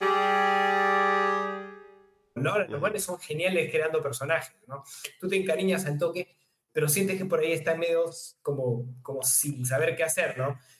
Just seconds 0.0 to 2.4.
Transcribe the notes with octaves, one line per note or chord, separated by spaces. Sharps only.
G3 G4 G#4